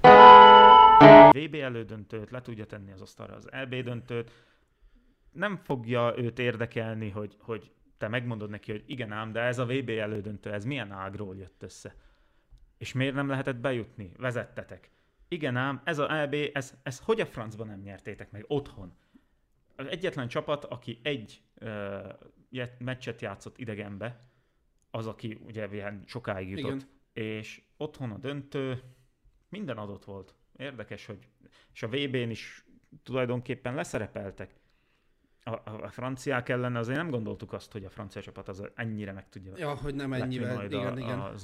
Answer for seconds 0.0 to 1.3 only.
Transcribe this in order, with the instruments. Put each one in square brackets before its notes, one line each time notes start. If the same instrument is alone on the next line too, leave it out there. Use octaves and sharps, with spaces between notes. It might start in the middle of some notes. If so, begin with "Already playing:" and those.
[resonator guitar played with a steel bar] G#3 B3 [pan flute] G#5 [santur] C#6
[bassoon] A4 [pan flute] B5
[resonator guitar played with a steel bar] D3 G#3 [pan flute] E5 [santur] A5 A#5